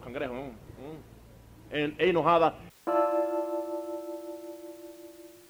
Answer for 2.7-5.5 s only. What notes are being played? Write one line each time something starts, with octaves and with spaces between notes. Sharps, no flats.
E4 F4 D5 A5 E6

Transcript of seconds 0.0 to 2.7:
cangrejos, mm, mm, enojada,